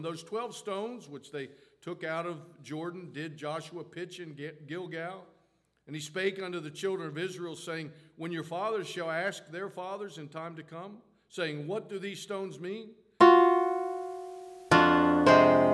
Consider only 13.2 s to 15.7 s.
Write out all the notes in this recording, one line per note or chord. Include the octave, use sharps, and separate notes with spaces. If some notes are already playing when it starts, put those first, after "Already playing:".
F4 F#4
F2 D4 F4 F#4
C3 G#3 C5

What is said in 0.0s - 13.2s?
And those 12 stones which they took out of Jordan did Joshua pitch in Gilgal. And he spake unto the children of Israel, saying, When your fathers shall ask their fathers in time to come, saying, What do these stones mean?